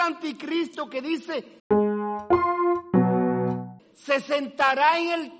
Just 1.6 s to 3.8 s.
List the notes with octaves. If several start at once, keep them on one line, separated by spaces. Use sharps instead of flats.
G#3
F4 C6
B2 F#3